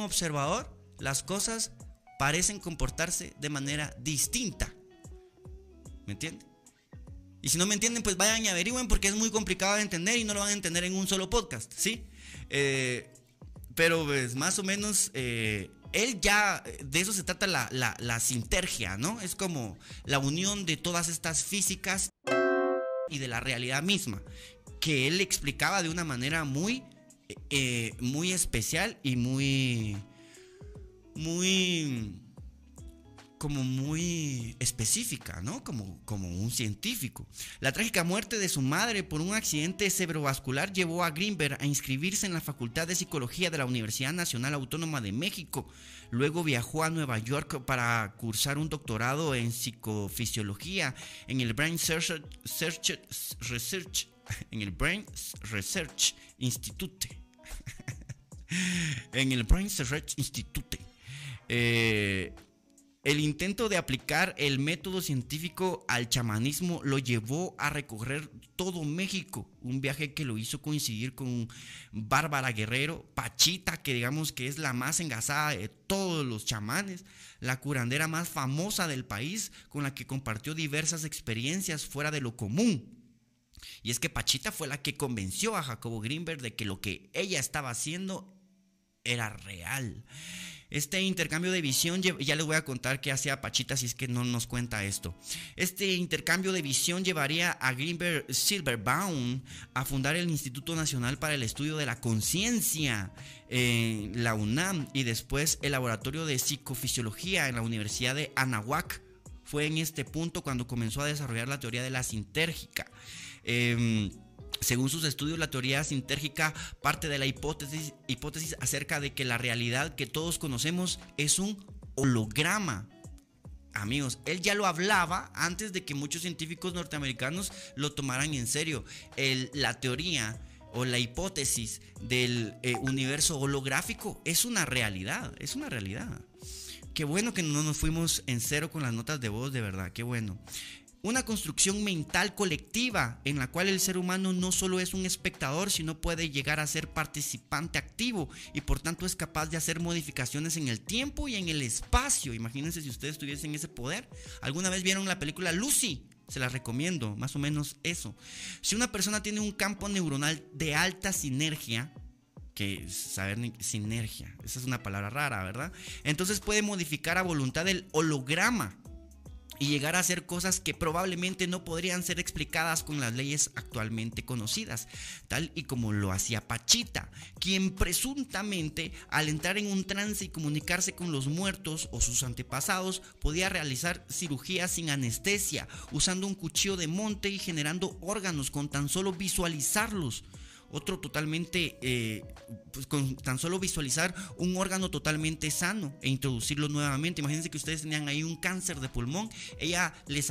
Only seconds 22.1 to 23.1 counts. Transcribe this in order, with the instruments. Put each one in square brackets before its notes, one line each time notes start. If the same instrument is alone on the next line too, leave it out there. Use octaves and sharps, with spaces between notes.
[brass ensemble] C4 C#4 F#4 [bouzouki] C5 E5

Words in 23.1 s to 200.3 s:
y de la realidad misma, que él explicaba de una manera muy, eh, muy especial y muy, muy como muy específica, ¿no? Como, como un científico. La trágica muerte de su madre por un accidente cerebrovascular llevó a Greenberg a inscribirse en la Facultad de Psicología de la Universidad Nacional Autónoma de México. Luego viajó a Nueva York para cursar un doctorado en psicofisiología en el Brain Research, en el Brain Research Institute. en el Brain Research Institute. Eh, el intento de aplicar el método científico al chamanismo lo llevó a recorrer todo México, un viaje que lo hizo coincidir con Bárbara Guerrero, Pachita, que digamos que es la más engasada de todos los chamanes, la curandera más famosa del país, con la que compartió diversas experiencias fuera de lo común. Y es que Pachita fue la que convenció a Jacobo Greenberg de que lo que ella estaba haciendo era real. Este intercambio de visión, ya les voy a contar qué hacía Pachita si es que no nos cuenta esto. Este intercambio de visión llevaría a Greenberg Silverbaum a fundar el Instituto Nacional para el Estudio de la Conciencia en la UNAM y después el Laboratorio de Psicofisiología en la Universidad de Anahuac fue en este punto cuando comenzó a desarrollar la teoría de la sintérgica. Em, según sus estudios, la teoría sintérgica parte de la hipótesis, hipótesis acerca de que la realidad que todos conocemos es un holograma. Amigos, él ya lo hablaba antes de que muchos científicos norteamericanos lo tomaran en serio. la teoría o la hipótesis del eh, universo holográfico es una realidad, es una realidad. Qué bueno que no nos fuimos en cero con las notas de voz, de verdad, qué bueno una construcción mental colectiva en la cual el ser humano no solo es un espectador, sino puede llegar a ser participante activo y por tanto es capaz de hacer modificaciones en el tiempo y en el espacio. Imagínense si ustedes tuviesen ese poder. ¿Alguna vez vieron la película Lucy? Se la recomiendo, más o menos eso. Si una persona tiene un campo neuronal de alta sinergia, que saber sinergia, esa es una palabra rara, ¿verdad? Entonces puede modificar a voluntad el holograma y llegar a hacer cosas que probablemente no podrían ser explicadas con las leyes actualmente conocidas, tal y como lo hacía Pachita, quien presuntamente al entrar en un trance y comunicarse con los muertos o sus antepasados podía realizar cirugías sin anestesia, usando un cuchillo de monte y generando órganos con tan solo visualizarlos otro totalmente, eh, pues con tan solo visualizar un órgano totalmente sano e introducirlo nuevamente. Imagínense que ustedes tenían ahí un cáncer de pulmón, ella les